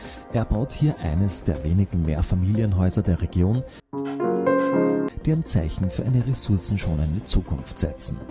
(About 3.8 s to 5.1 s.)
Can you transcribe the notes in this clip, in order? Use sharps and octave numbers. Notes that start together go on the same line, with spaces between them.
C#3
F#3 A#3 F4
C#2 C5
C#3 F3 G#3 D#4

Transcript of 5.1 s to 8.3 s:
die ein Zeichen für eine ressourcenschonende Zukunft setzen.